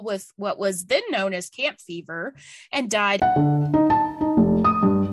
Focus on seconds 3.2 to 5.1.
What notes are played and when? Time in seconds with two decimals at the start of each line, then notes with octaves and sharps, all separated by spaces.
3.22 F#5
3.36 D3
3.74 D#4
3.90 A5
4.21 D#4
4.37 F1
4.64 D#6
4.83 G2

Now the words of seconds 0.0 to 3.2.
with what was then known as camp fever and died